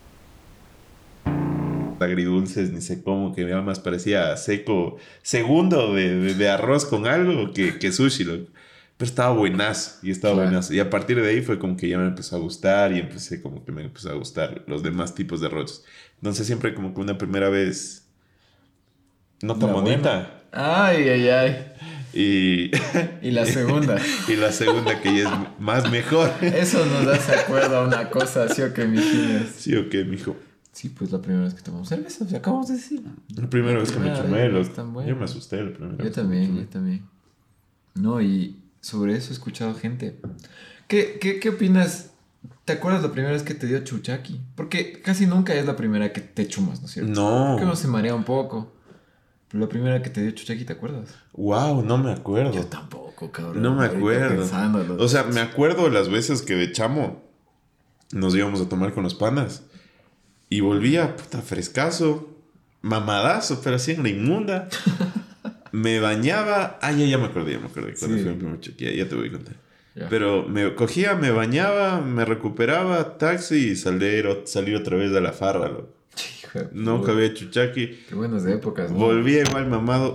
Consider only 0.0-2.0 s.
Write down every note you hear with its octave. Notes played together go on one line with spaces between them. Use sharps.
F2 D3